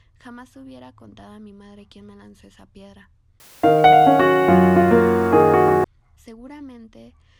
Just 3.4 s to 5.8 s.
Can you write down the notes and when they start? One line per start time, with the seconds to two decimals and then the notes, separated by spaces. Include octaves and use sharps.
3.63 D#3 F5
3.84 F#5
3.92 F5
4.06 C#4
4.19 F#4
4.48 F#2 F4
4.76 F4
4.91 A#3
5.32 D#3 G#4
5.54 F#4
5.68 F#4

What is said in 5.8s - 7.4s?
Seguramente